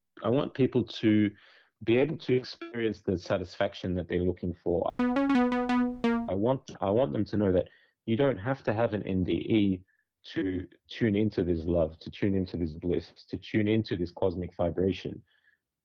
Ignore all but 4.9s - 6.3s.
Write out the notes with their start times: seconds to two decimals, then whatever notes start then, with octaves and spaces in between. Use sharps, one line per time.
4.99 B3
5.16 C#4
5.29 C#4
5.35 B3
5.52 B3
5.69 B3
6.04 A#3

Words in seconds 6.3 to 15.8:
I want I want them to know that you don't have to have an NDE to tune into this love, to tune into this bliss, to tune into this cosmic vibration.